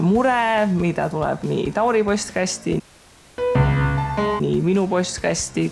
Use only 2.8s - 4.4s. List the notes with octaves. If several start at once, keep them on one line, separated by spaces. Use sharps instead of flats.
B4
C#2
A5
G#3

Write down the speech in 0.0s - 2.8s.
mure, mida tuleb nii Tauri postkasti,